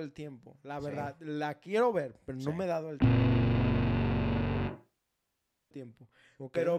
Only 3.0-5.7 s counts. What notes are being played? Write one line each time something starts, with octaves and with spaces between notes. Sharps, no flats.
F#1 A#2 C4